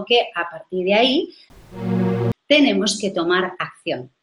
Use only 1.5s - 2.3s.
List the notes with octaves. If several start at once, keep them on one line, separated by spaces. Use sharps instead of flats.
A#2 F#3 A#3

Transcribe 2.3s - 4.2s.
tenemos que tomar acción.